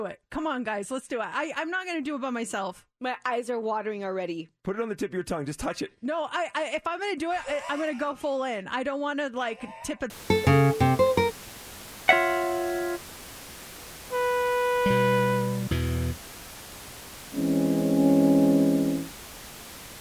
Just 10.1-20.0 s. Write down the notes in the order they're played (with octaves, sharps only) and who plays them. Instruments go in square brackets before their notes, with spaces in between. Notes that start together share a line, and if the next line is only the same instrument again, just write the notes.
[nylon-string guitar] A4
C#3
C3
C5
A#4
[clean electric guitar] F4 C#5 E5 F#5
[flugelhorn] B4
[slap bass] B2 G3
E2 B2 E3
[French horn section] E3 G#3 C4 C#4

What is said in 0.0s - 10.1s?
it. Come on, guys. Let's do it. I, I'm not going to do it by myself. My eyes are watering already. Put it on the tip of your tongue. Just touch it. No, I, I if I'm going to do it, I, I'm going to go full in. I don't want to like tip of